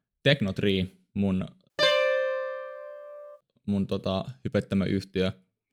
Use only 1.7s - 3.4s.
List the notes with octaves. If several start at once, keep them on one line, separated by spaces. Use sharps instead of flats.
C5 D5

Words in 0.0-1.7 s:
Technotree, mun,